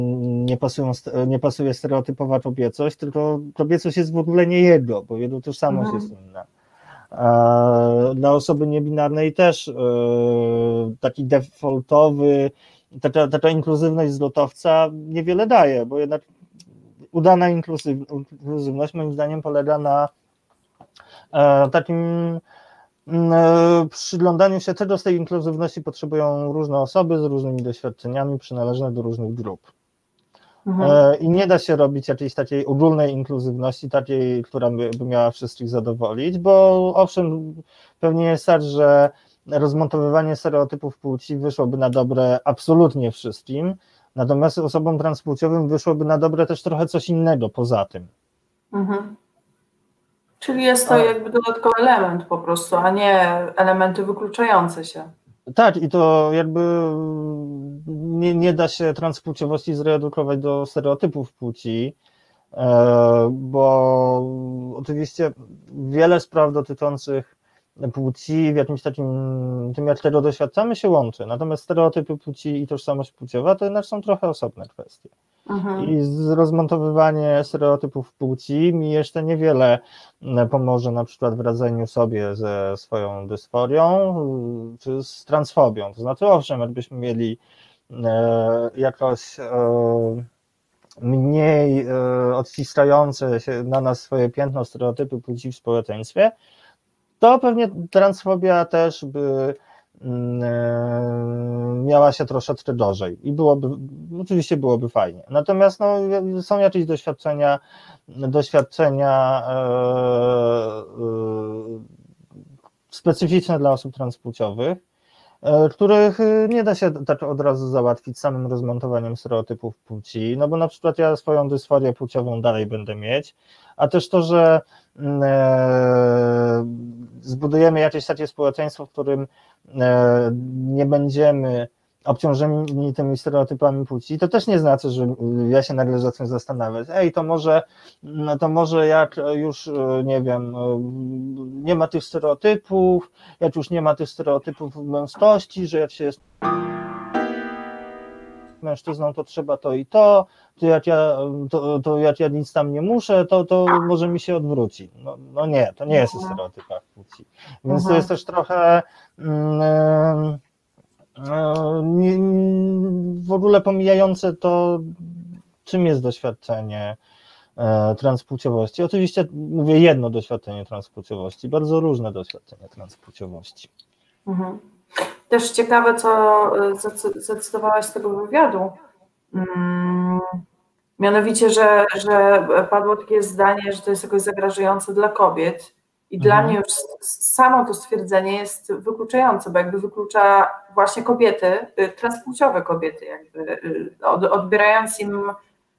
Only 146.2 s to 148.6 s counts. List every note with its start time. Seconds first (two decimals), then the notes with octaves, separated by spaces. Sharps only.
146.42 E2 G2 A#2 G5 D6 D#6
147.14 A#3 B3 D#4 E4 G4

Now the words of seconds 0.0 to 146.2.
nie, pasują, nie pasuje stereotypowa kobiecość, tylko kobiecość jest w ogóle nie jego, bo jego tożsamość mhm. jest inna. Dla osoby niebinarnej też e, taki defaultowy, taka, taka inkluzywność z lotowca niewiele daje, bo jednak udana inkluzywność moim zdaniem polega na e, takim mm, e, przyglądaniu się, czego z tej inkluzywności potrzebują różne osoby z różnymi doświadczeniami przynależne do różnych grup. Mhm. E, I nie da się robić jakiejś takiej ogólnej inkluzywności, takiej, która by, by miała wszystkich zadowolić, bo owszem, pewnie jest tak, że rozmontowywanie stereotypów płci wyszłoby na dobre absolutnie wszystkim, Natomiast osobom transpłciowym wyszłoby na dobre też trochę coś innego poza tym. Mhm. Czyli jest to a... jakby dodatkowy element po prostu, a nie elementy wykluczające się. Tak, i to jakby nie, nie da się transpłciowości zredukować do stereotypów płci, e, bo oczywiście wiele spraw dotyczących płci w jakimś takim, tym jak tego doświadczamy się łączy, natomiast stereotypy płci i tożsamość płciowa to jednak są trochę osobne kwestie. Mhm. I rozmontowywanie stereotypów płci mi jeszcze niewiele e, pomoże na przykład w radzeniu sobie ze swoją dysforią e, czy z transfobią. To znaczy, owszem, jakbyśmy mieli e, jakoś mniej odciskające się na nas swoje piętno stereotypy płci w społeczeństwie, to pewnie transfobia też by mm, e, miała się troszeczkę gorzej i byłoby, oczywiście byłoby fajnie. Natomiast no, są jakieś doświadczenia, doświadczenia e, e, specyficzne dla osób transpłciowych, których nie da się tak od razu załatwić samym rozmontowaniem stereotypów płci, no bo na przykład ja swoją dysforię płciową dalej będę mieć, a też to, że zbudujemy jakieś takie społeczeństwo, w którym e, nie będziemy obciążeni tymi stereotypami płci, to też nie znaczy, że ja się nagle zacznę zastanawiać, ej, to może, no to może jak już, nie wiem, nie ma tych stereotypów, jak już nie ma tych stereotypów męskości, że jak się jest